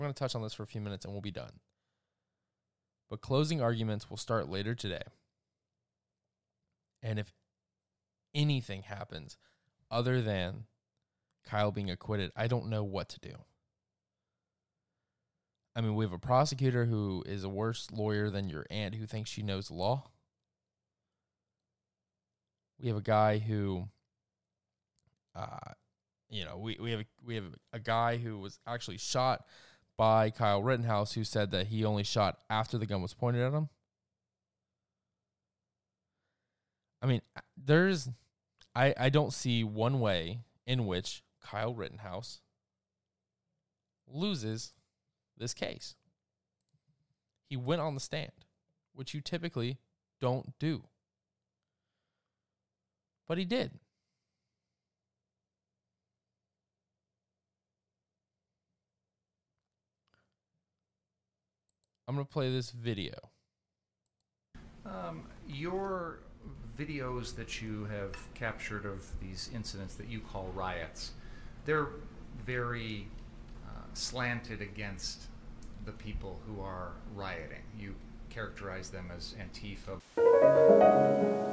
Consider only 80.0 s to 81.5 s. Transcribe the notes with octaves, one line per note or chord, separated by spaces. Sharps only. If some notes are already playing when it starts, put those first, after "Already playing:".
A#4
B4
C#5
C#3 B4 D#5
A#4 C#5
G#3 C#5 E5
D#5 F#5
C#3
G#3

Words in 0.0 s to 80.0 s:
We're going to touch on this for a few minutes and we'll be done. But closing arguments will start later today. And if anything happens other than Kyle being acquitted, I don't know what to do. I mean, we have a prosecutor who is a worse lawyer than your aunt who thinks she knows law. We have a guy who uh, you know, we, we have a, we have a guy who was actually shot by Kyle Rittenhouse who said that he only shot after the gun was pointed at him. I mean, there's I I don't see one way in which Kyle Rittenhouse loses this case. He went on the stand, which you typically don't do. But he did. I'm going to play this video. Um, your videos that you have captured of these incidents that you call riots, they're very uh, slanted against the people who are rioting. You characterize them as Antifa,